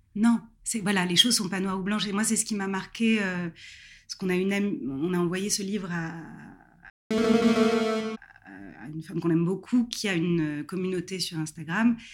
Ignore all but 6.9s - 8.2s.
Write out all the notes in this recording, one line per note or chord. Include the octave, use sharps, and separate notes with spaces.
A3
A#3
A3
A#3
A3
A#3
A3
A#3
A3